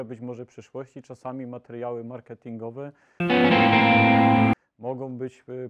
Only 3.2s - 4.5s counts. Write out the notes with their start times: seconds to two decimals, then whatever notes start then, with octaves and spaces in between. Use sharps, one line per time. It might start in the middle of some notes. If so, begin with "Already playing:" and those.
Already playing: F3
3.30 B3 C#4
3.44 C#4
3.50 A2 A#3 C4
3.73 A#3 C4
3.94 A2
4.36 A2